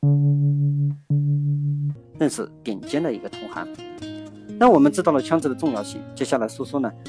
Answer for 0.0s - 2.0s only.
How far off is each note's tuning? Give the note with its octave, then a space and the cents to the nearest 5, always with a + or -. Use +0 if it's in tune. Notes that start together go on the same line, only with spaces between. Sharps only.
D3 -40
D3 -25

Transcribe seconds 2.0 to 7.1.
认识顶尖的一个同行。那我们知道了圈子的重要性，接下来说说呢，